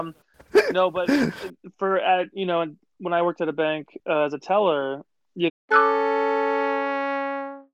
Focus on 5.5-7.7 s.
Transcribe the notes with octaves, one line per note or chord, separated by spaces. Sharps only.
C#4 A4 D6 E6 F#6